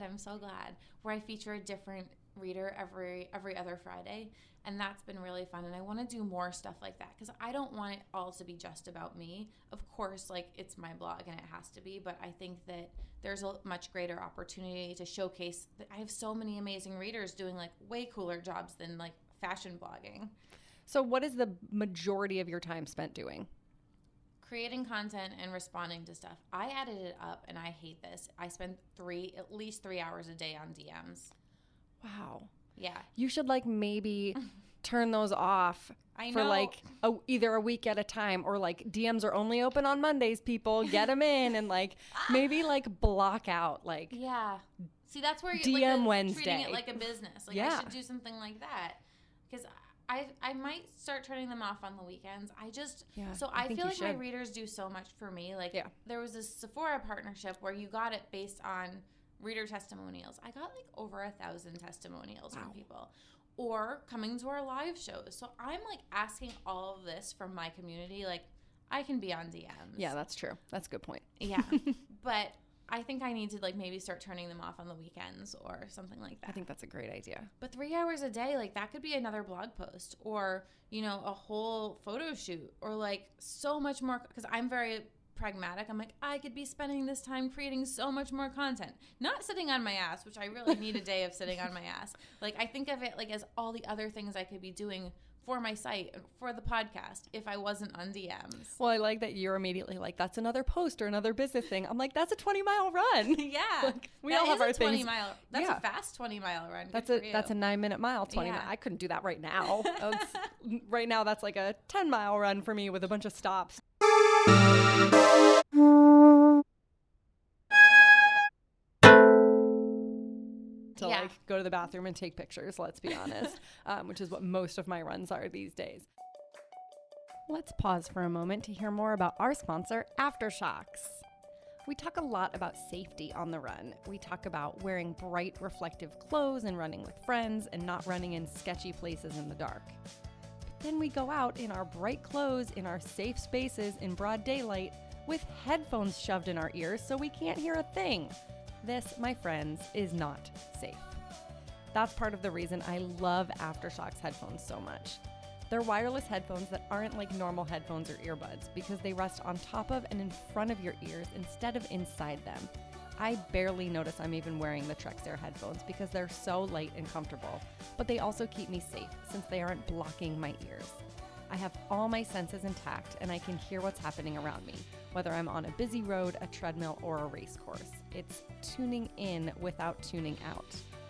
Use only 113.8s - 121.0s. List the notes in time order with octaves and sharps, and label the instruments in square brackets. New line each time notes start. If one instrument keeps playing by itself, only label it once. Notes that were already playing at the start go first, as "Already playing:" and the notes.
[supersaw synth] G#4 A4 D6
A2 G3 D6 E6 F6 A#6
D#4 G#4 C5 D5 E5
[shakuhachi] D4
[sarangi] G#5 [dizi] G#6
[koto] A3 C4 B4